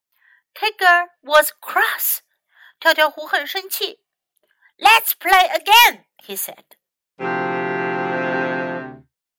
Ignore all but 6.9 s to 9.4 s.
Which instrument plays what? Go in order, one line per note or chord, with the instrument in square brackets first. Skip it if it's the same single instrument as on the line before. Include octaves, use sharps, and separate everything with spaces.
[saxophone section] D2 C3 [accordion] F3